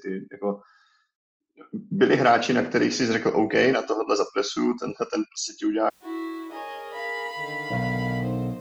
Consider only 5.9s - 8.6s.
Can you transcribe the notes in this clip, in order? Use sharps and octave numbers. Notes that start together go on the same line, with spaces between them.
E4 F#4
G#4 A#4 C#5 D#5
F5 B5
D3 D#3
B1
D#4 C5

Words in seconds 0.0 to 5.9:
Ty, jako, byli hráči, na kterých si řekl, OK, na tohle zapresu, tenhle ten prostě ti udělá